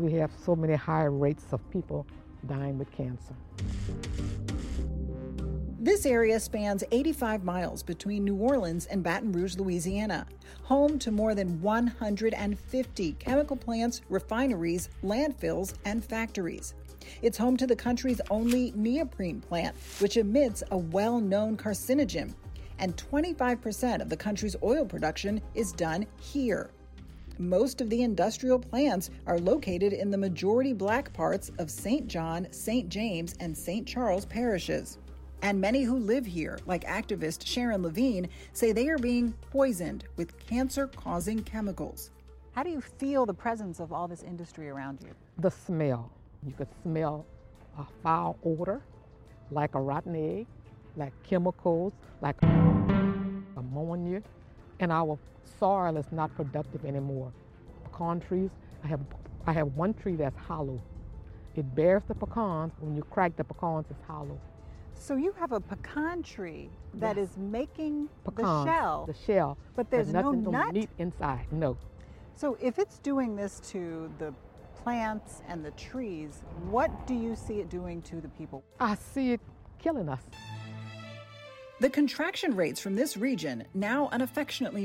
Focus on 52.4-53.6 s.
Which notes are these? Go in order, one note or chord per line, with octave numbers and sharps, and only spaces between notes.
A1 G2 E3
G3